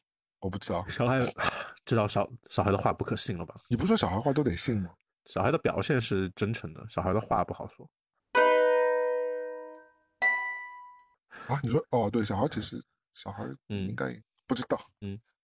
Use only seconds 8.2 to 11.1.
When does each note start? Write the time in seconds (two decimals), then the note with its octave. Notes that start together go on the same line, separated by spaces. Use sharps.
8.35 D#4 B4
10.22 B5